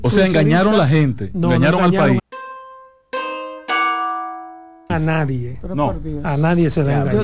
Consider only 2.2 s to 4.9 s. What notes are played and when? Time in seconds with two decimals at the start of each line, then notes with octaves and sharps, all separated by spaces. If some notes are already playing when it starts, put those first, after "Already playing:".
2.32 C5
3.13 D#4 C5
3.68 E4 A#4 F#5 D6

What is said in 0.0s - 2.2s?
O sea, engañaron la gente, No, engañaron no al país.